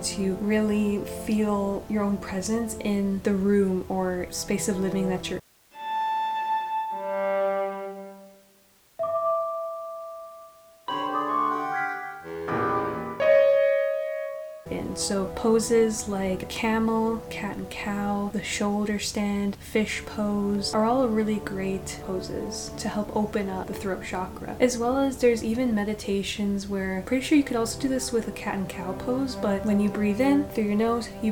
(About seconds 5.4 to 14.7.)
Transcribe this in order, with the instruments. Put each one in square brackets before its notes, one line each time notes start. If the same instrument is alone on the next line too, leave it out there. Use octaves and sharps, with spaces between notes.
[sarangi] A5
G3
[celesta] E5 D6
[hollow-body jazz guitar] D3 B5 [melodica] G4 C5 C#5 [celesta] F#7
[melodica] G#4 D5 [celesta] D6 D#6
[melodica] A3 F#4 C#6 [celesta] C6
[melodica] G4 F#5 G5
[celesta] F6 G#6 B6
[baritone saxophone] E2
[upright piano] A1 A#2 [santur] G4 B4
[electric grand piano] C#5 D#5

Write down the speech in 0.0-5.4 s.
to really feel your own presence in the room or space of living that you're